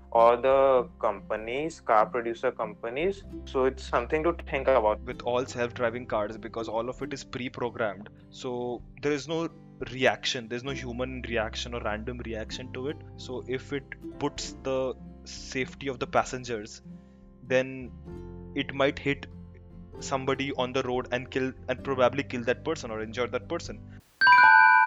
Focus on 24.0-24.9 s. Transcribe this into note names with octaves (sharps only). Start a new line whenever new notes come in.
G6
B5
D7
F#6
A5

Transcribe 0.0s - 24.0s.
or the companies car producer companies. So it's something to think about. With all self-driving cars because all of it is pre-programmed. So there is no reaction. There's no human reaction or random reaction to it. So if it puts the safety of the passengers then it might hit somebody on the road and kill and probably kill that person or injure that person.